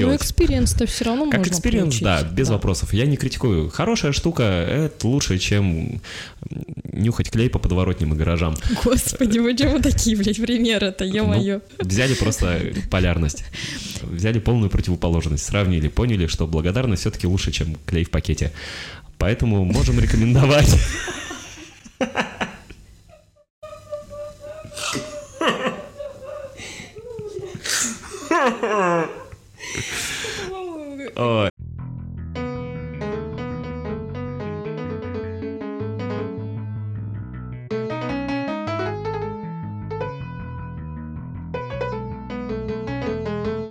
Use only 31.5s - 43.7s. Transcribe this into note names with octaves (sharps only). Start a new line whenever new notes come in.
E1
E1
E1
E2
C#3 B3
E1
D#2
C#3
G#3
D#2 A3
E1
B3
D#2
B3
D#2
G#3
F#1 A3
F#1
B3
F#2
G#3
D#3
D#3 A3
B3
F#2
A3
F#2 B3
A3
F#2
A3 C#4
G#3 C#4
G#2 A3
F#3 B3
G#3
A3 C#4
G#2
G#2
G#2
B1
B1
B1
B2
B2 A3
B2 D#4
B3
B1 C#4
B2 C#4
G#3 D#4
G#2 E4
F#4
G#1 G#4
G#1 A4
G#4
G#3 A4
E3
G#2
G#1
A4
C#3 B4
E1
E1
E1
D#2
D#2
E1
E1
B2 B4
B1 C#5
B4
G#3 A4
B1
G#3 B3
B1 A3
B1 A3
B1 C#4
B3
E1 A3
E1 G#3
E1 A3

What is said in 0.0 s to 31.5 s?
делать. experience -то все равно Как можно experience, получить. да, без вопросов. Я не критикую. Хорошая штука, это лучше, чем нюхать клей по подворотням и гаражам. Господи, почему такие, блядь, примеры-то, ё-моё. Ну, взяли просто полярность. Взяли полную противоположность, сравнили, поняли, что благодарность все-таки лучше, чем клей в пакете. Поэтому можем рекомендовать.